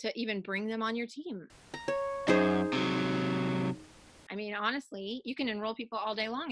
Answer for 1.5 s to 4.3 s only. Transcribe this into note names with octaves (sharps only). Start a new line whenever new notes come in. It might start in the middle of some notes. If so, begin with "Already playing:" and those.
A#5
C#5
F#2 D#4 G#4 C5
C3 F#3